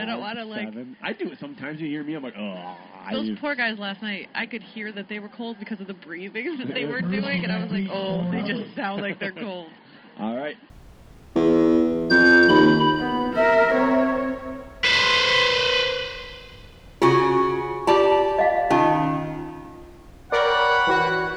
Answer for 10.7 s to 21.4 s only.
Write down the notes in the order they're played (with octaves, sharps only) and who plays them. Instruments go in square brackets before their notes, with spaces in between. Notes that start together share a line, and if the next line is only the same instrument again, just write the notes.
[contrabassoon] E2
[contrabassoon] F2 [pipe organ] G6
[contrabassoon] D#2 [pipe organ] B5
[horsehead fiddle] B3
A#4 E5
C4 C#5
[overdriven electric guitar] B4 C5
[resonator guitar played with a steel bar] C#3 F#4 G#5 [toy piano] F4
[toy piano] F4 [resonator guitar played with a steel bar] G4 D5 A5
[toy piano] D#5 F5
[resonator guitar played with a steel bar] D#3 [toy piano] C#4 F4 A5
[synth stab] A#4 D5 [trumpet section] C#5 G5 B5 [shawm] F#5
[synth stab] E3 F#4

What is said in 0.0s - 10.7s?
I don't want to like. seven. I do it sometimes. You hear me, I'm like, oh. Those do. poor guys last night, I could hear that they were cold because of the breathing that they were doing, and I was like, oh, they just sound like they're cold. All right.